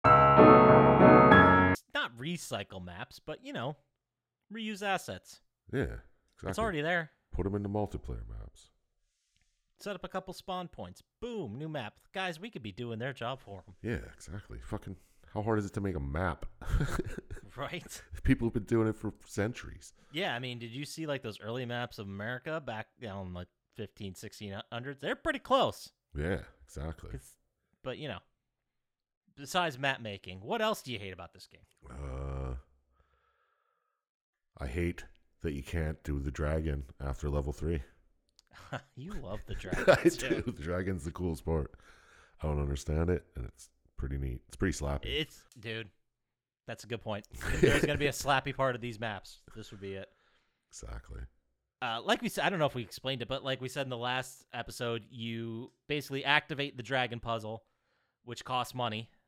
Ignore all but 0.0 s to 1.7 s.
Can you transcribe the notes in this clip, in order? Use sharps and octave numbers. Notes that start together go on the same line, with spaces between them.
C#2 E6
B2 F#3 A3 D#4
C#2
B2 F#3 A3 D#4
F#2 G#6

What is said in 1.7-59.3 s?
not recycle maps, but you know, reuse assets. Yeah, exactly. It's already there. put them into multiplayer maps. Set up a couple spawn points. Boom, new map. Guys, we could be doing their job for them, Yeah, exactly. Fucking, how hard is it to make a map? right? People have been doing it for centuries. yeah, I mean, did you see like those early maps of America back down like 15, 1600s? They're pretty close. Yeah, exactly. It's- but you know, besides map making, what else do you hate about this game? Uh, I hate that you can't do the dragon after level three. you love the dragon. I too. do. The dragon's the coolest part. I don't understand it, and it's pretty neat. It's pretty slappy. It's dude. That's a good point. If there's gonna be a slappy part of these maps. This would be it. exactly. uh, like we said, I don't know if we explained it, but like we said in the last episode, you basically activate the dragon puzzle, which costs money,